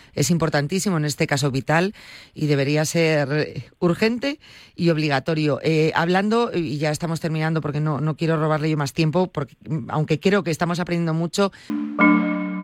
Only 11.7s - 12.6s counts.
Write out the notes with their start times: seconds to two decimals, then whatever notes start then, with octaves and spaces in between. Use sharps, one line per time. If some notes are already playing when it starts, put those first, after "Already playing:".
Already playing: A3 D4
11.99 F#3 A3 D4